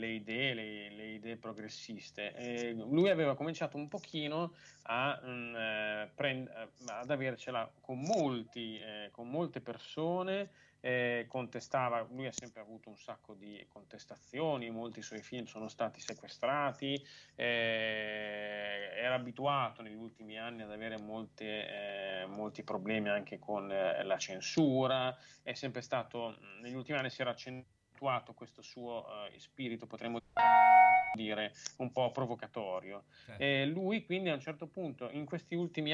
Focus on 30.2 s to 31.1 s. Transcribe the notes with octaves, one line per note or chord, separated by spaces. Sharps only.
F5 F#5 A#5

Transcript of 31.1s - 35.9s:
dire, un po' provocatorio. E lui quindi a un certo punto, in questi ultimi